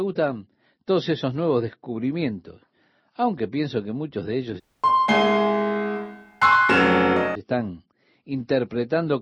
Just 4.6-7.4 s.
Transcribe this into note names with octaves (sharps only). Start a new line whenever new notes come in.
C6
C2 G#3 G#5 C7 G7
G#5 C6 C#6 E6 F#6 C7
F1 F#3 C#4 F6 E7
D#5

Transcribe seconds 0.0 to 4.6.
gustan todos esos nuevos descubrimientos, aunque pienso que muchos de ellos